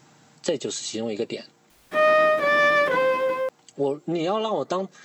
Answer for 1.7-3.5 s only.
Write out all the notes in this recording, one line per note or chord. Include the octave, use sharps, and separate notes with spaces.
D#5
D5
C5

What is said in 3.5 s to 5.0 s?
我你要让我当，